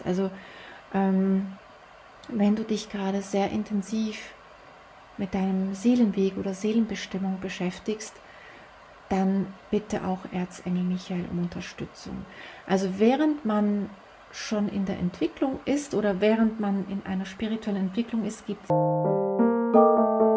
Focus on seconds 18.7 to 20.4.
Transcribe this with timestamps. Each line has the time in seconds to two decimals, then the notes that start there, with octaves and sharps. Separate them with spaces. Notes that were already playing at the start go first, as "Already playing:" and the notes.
Already playing: D#3 C5 F5 A5
19.04 G3
19.39 A#3
19.74 A#3 A4 D#5 G5 D6
19.97 A3
20.20 A3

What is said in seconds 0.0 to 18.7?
Also ähm, wenn du dich gerade sehr intensiv mit deinem Seelenweg oder Seelenbestimmung beschäftigst, dann bitte auch Erzengel Michael um Unterstützung. Also während man schon in der Entwicklung ist oder während man in einer spirituellen Entwicklung ist, gibt es